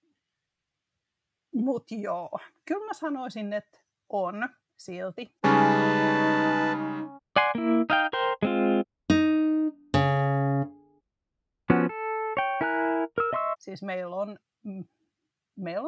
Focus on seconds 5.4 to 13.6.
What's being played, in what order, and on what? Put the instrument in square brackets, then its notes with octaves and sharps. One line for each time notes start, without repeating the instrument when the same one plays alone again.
[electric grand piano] C#3 G3 G#3 [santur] C#4 [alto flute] D#4 [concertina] B4 A5
[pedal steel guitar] D5 F#5 G#5 C6
A#3 E4
D#4 F5 G5
A#4 C5 G5
G#3 C4 F4
[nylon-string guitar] D#4
C#3
[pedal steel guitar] F3 B3 C#4 F#4
A4
C#5 G5
E4 A#4 G#5 A#5 F#6
A#4 E6
D#5 E5 C6 C#6 E6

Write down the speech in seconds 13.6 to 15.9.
Siis meillä on, mm, meillä